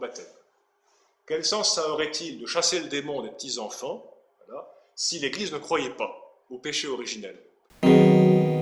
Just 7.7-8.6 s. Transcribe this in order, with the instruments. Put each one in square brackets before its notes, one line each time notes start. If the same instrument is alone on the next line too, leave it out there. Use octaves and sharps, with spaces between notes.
[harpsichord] B2 D#3 [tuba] F#3 [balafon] C4 G#4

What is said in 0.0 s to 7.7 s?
baptême. Quel sens ça aurait-il de chasser le démon des petits-enfants? Si l'Église ne croyait pas au péché originel,